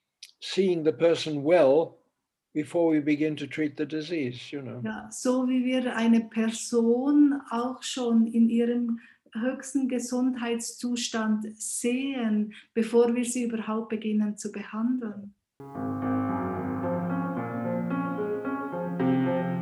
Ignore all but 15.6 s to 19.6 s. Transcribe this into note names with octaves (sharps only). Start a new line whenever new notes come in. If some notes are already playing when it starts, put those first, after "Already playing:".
Already playing: C#3
G#1
G#1
F#2
G#1
F3
C#4
A#2
F3
C#4
G#3
C#4
F3
C3
F3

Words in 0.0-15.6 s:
seeing the person well before we begin to treat the disease, you know. Ja, so wie wir eine Person auch schon in ihrem höchsten Gesundheitszustand sehen, bevor wir sie überhaupt beginnen zu behandeln.